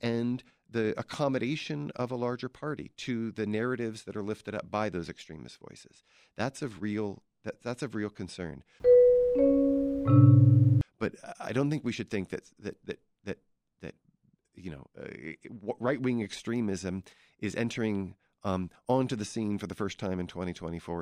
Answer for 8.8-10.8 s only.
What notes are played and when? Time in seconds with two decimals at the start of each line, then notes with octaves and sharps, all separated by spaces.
8.84 B4
9.35 C#4 C#5
10.05 A2 C3 D4